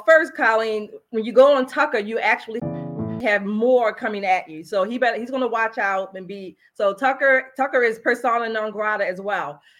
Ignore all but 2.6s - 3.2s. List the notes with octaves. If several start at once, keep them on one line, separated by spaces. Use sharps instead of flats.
C#3 E3 B3 E4 D5
A2 E3 A3